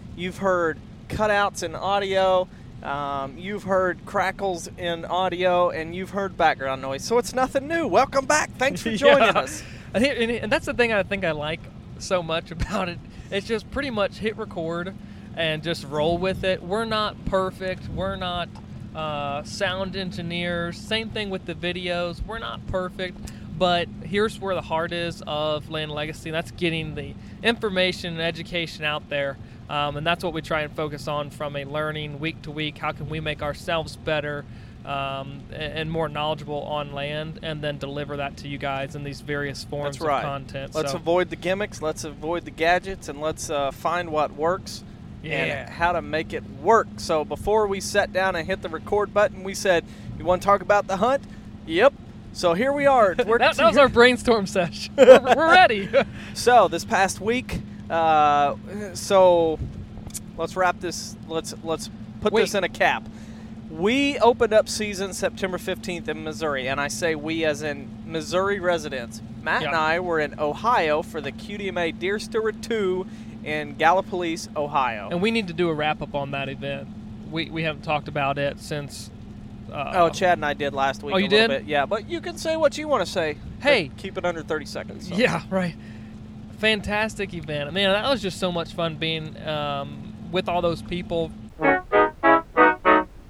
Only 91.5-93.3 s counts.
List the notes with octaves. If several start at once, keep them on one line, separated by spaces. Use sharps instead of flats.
D#3 A3 C#4 F#4
B2 G#3 B3 D#4
C#3 G#3 C#4 E4
A2 E3 B3 D#4 F#4
A2 F#3 A3 D#4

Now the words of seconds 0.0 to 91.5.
you've heard cutouts in audio. Um, you've heard crackles in audio and you've heard background noise, so it's nothing new. Welcome back. Thanks for joining Yeah. us. I think- and and that's the thing I think I like so much about it. It's just pretty much hit record and just roll with it. We're not perfect. We're not uh, sound engineers. Same thing with the videos. We're not perfect. But here's where the heart is of Land Legacy. and That's getting the information and education out there. Um, and that's what we try and focus on from a learning week to week. How can we make ourselves better um, and more knowledgeable on land, and then deliver that to you guys in these various forms That's right. of content. Let's so, avoid the gimmicks. Let's avoid the gadgets, and let's uh, find what works Yeah. and how to make it work. So before we sat down and hit the record button, we said, "You want to talk about the hunt?" Yep. So here we are. That, that was our brainstorm session. we're, we're ready. So this past week, uh, so let's wrap this. Let's let's put this in a cap. We opened up season September 15th in Missouri, and I say we as in Missouri residents. Matt and I were in Ohio for the QDMA Deer Steward 2 in Gallipolis, Ohio. and we need to do a wrap up on that event. We, we haven't talked about it since. Uh, oh, Chad and I did last week. Oh, a you little did? Bit. Yeah, but you can say what you want to say. Hey. keep it under 30 seconds. so. Yeah, right. Fantastic event. Man, that was just so much fun being um, with all those people.